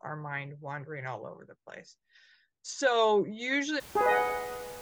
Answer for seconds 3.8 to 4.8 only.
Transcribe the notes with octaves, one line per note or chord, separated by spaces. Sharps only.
G#4
B4
D#5
F#5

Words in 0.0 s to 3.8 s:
our mind wandering all over the place so usually